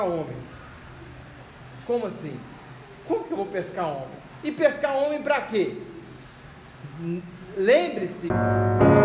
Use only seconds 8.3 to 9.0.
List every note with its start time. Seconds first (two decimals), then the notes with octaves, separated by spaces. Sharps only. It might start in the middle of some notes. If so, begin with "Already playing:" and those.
Already playing: A#1 G#2 F#3
8.80 F#1 C#3 F3 G#3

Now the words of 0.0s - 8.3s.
homens. Como assim? Como que eu vou pescar homem? E pescar homem para quê? Lembre-se